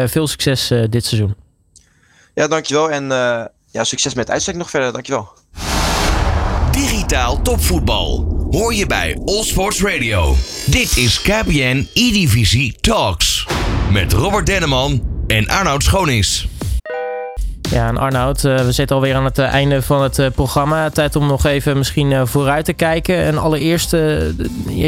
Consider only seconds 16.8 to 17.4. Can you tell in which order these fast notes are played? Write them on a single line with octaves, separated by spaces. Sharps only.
D#5 B4 G5